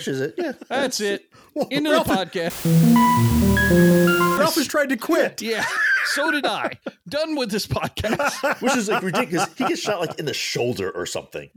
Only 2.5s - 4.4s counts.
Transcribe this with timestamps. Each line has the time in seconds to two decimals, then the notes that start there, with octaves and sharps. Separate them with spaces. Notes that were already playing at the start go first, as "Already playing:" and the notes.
2.65 E3
2.83 A#3
2.96 B5
3.17 A#2
3.31 D#2
3.42 G3
3.57 G#6
3.70 F3
3.91 F3
4.07 F6
4.20 C6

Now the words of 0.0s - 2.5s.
much is it. Yeah. That's it. Well, Into Ralph, the podcast.